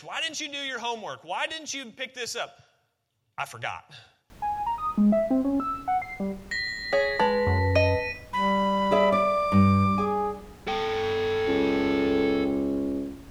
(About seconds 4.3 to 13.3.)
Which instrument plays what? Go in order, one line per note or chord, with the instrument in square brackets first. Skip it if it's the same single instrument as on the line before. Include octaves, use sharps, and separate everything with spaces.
[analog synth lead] G#5
A#5
D#6
G#3
E5
C4
C#4
E6
F#5
C7
G3
[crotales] A#6 B6
[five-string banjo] G#4 C#5
[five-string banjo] G#3 [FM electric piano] B4 A5
[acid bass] F#2
[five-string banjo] D#5 [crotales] D#7
[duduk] G3 [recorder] B5
[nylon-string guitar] G#4 D5 E5
[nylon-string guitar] D5 [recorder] D6
[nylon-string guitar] G2
[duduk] G#4 [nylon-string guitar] G#5
[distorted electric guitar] A4 G5
[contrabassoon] C#2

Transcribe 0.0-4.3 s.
Why didn't you do your homework? Why didn't you pick this up? I forgot.